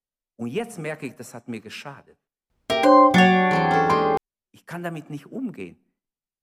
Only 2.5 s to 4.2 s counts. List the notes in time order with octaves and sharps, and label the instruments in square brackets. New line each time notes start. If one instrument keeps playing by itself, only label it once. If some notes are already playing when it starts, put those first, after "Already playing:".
[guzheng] G4 [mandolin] A#4 [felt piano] E5
[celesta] D4 C5 C#5 [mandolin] C6
[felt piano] F#3 [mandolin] D4 C#5 [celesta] F#5 A6 C#7
[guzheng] E2 C4 G5
C#4 A4
[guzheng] G#3 G4 G5 [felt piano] C6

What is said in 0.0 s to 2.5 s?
Und jetzt merke ich, das hat mir geschadet.